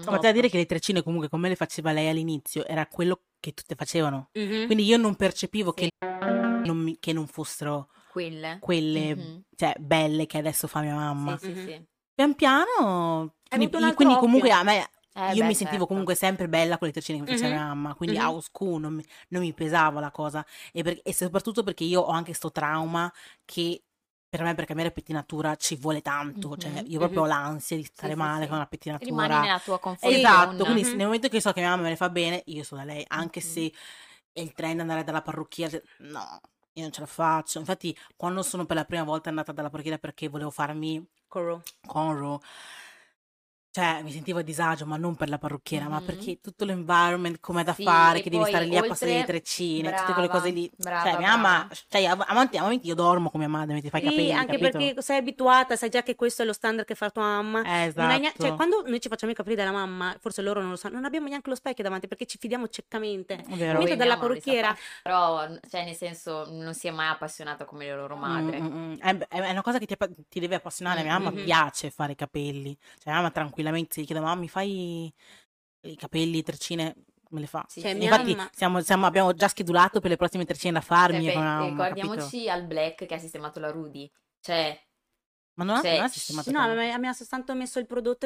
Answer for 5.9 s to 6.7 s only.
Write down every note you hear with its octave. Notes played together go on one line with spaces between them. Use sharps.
F#3
G3
A#3
A#3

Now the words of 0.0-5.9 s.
troppo. Da dire che le treccine comunque come le faceva lei all'inizio era quello che tutte facevano. Mhm. Quindi io non percepivo che, Sì.